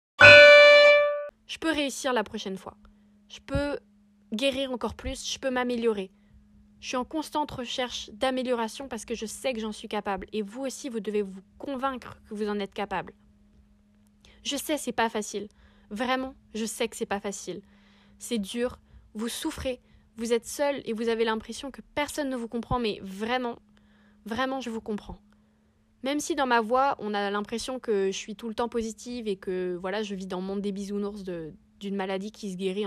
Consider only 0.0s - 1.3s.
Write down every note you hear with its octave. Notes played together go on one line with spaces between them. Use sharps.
D5 F#6 D#7 E7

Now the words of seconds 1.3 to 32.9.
Je peux réussir la prochaine fois. Je peux guérir encore plus, je peux m'améliorer. Je suis en constante recherche d'amélioration parce que je sais que j'en suis capable et vous aussi vous devez vous convaincre que vous en êtes capable. Je sais c'est pas facile. Vraiment, je sais que c'est pas facile. C'est dur, vous souffrez, vous êtes seul et vous avez l'impression que personne ne vous comprend, mais vraiment, vraiment, je vous comprends. Même si dans ma voix, on a l'impression que je suis tout le temps positive et que voilà, je vis dans le monde des bisounours d'une maladie qui se guérit